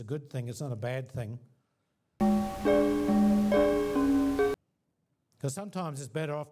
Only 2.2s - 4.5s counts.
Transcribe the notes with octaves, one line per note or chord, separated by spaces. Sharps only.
G#3
D4 G#4 D5
G#3
D4 G#4 D5
C#4
G#4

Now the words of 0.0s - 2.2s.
a good thing, it's not a bad thing.